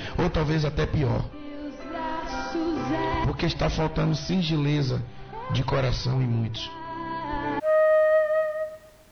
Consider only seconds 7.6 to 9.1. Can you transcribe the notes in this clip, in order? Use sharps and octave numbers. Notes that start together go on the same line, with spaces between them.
D#5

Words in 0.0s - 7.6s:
ou talvez até pior. Porque está faltando singeleza de coração em muitos.